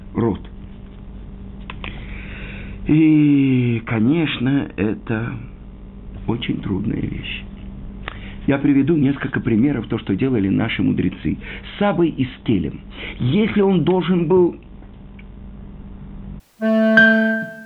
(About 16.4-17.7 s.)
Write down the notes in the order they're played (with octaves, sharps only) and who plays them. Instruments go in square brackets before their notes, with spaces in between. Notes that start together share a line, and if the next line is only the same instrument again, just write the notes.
[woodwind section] A3
[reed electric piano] G6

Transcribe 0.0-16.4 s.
рот. И, конечно, это очень трудная вещь. Я приведу несколько примеров, то, что делали наши мудрецы. Сабой и Скелем. Если он должен был